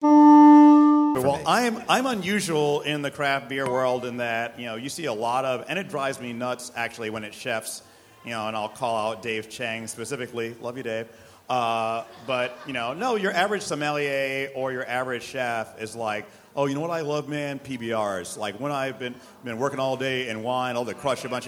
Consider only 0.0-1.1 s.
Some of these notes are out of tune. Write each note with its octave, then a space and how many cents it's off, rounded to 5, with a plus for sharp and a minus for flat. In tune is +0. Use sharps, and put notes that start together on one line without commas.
D4 +20